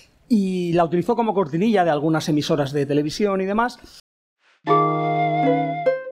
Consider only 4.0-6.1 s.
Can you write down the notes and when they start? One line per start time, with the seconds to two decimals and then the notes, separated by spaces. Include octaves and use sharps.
4.67 D#3 D#4 F4 G#4 F5
5.43 C#4 B4
5.86 C5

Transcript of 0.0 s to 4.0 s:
Y la utilizó como cortinilla de algunas emisoras de televisión y demás,